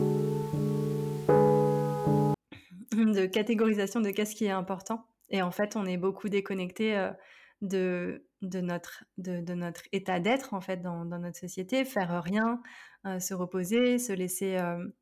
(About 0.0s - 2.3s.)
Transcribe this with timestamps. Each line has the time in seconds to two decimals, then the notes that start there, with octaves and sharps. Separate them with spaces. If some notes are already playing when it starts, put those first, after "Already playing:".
Already playing: D3 G#3 F#4 A4
0.53 D3 G#3
1.28 D3 G#3 G#4 B4
2.04 D3 G#3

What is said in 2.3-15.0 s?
de catégorisation de qu'est-ce qui est important et en fait on est beaucoup déconnecté euh, de de notre de, de notre état d'être en fait dans, dans, notre société faire rien euh, se reposer se laisser